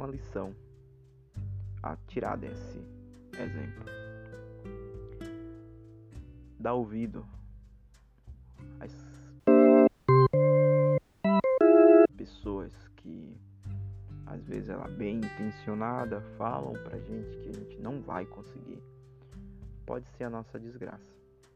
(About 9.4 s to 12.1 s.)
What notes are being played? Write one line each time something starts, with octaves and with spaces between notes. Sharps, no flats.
A#3 D4 G4 C5 E5
C3 G4 C6
D3 C5
G3 E5 B5
C5
E4 F4 G#4 E5